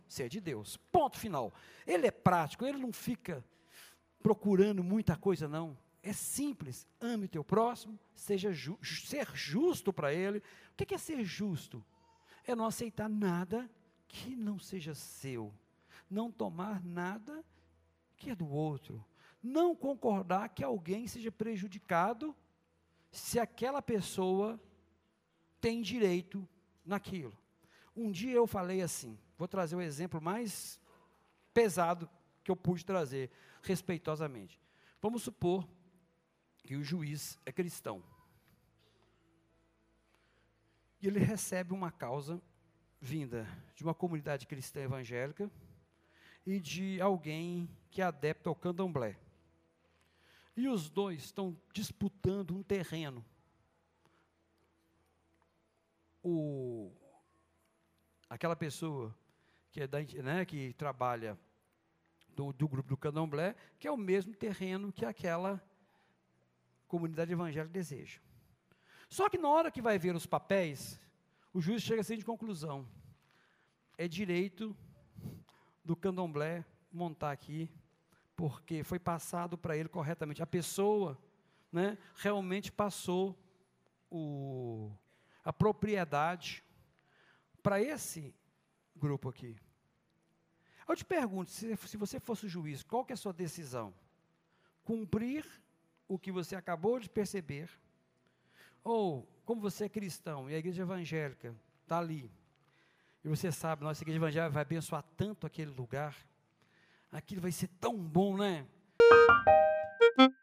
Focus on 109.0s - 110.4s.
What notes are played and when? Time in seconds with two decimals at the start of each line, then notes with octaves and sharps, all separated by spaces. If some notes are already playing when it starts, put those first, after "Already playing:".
Already playing: A#4
109.11 D#6 G6
109.29 D6 F6
109.47 D#5 G5
110.01 A#4
110.19 C4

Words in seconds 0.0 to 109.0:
Você é de Deus. Ponto final. Ele é prático, ele não fica procurando muita coisa, não. É simples. Ame o teu próximo, seja ju ser justo para ele. O que é ser justo? É não aceitar nada que não seja seu. Não tomar nada que é do outro não concordar que alguém seja prejudicado se aquela pessoa tem direito naquilo. Um dia eu falei assim, vou trazer o exemplo mais pesado que eu pude trazer, respeitosamente. Vamos supor que o juiz é cristão. E ele recebe uma causa vinda de uma comunidade cristã evangélica e de alguém que é adepto ao candomblé. E os dois estão disputando um terreno. O, aquela pessoa que, é da, né, que trabalha do, do grupo do candomblé, que é o mesmo terreno que aquela comunidade evangélica deseja. Só que na hora que vai ver os papéis, o juiz chega assim de conclusão. É direito do candomblé montar aqui porque foi passado para ele corretamente. A pessoa né, realmente passou o, a propriedade para esse grupo aqui. Eu te pergunto, se, se você fosse o juiz, qual que é a sua decisão? Cumprir o que você acabou de perceber? Ou, como você é cristão e a igreja evangélica está ali, e você sabe, nossa igreja evangélica vai abençoar tanto aquele lugar, aquilo vai ser tão bom, né?